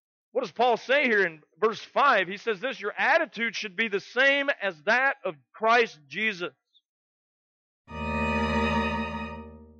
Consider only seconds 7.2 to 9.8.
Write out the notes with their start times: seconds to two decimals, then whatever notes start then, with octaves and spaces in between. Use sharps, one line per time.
7.91 D#2 A3 D5 A#5 D#6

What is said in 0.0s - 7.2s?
What does Paul say here in verse 5? He says this, your attitude should be the same as that of Christ Jesus,